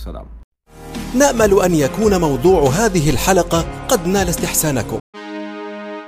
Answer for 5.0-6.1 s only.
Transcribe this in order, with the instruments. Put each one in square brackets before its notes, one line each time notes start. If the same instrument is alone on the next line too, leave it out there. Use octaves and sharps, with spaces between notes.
[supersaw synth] G#3 D#4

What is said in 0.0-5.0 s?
سلام. نأمل أن يكون موضوع هذه الحلقة قد نال استحسانكم.